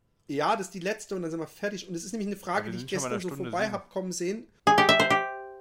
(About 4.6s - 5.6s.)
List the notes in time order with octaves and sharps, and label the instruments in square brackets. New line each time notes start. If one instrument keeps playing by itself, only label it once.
[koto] G#4
G4
E5
C5
G4